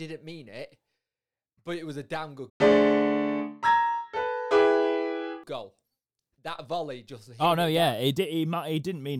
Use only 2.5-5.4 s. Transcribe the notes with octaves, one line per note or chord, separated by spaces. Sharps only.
D3 A3 G#4 C5 D5
A#5 E6 G#6 A#6
A4 B4
E4 G#4 B4 G5 D6